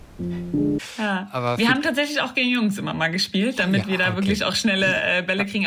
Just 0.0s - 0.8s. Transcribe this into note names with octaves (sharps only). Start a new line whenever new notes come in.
F2
D3 G#3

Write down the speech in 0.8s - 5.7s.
Ja. Aber wir haben tatsächlich auch gegen Jungs immer mal gespielt, damit ja, wir da okay. wirklich auch schnelle äh, Bälle kriegen.